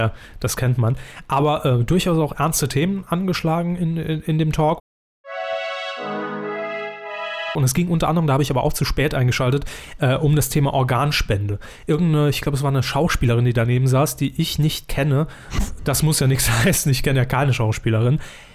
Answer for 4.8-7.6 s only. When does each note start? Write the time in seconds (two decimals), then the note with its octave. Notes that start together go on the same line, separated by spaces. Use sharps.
5.24 C#5 E5 F#5
5.96 D#3 G#3 B3
6.40 G#4 E5
7.02 D#5 E5 G#5 B5